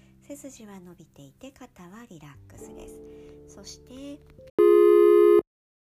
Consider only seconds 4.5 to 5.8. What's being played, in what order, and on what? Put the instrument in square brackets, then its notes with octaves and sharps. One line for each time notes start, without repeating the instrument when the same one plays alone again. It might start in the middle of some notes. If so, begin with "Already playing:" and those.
[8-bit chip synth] F4 G#4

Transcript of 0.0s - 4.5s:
背筋は伸びていて肩はリラックスです。そして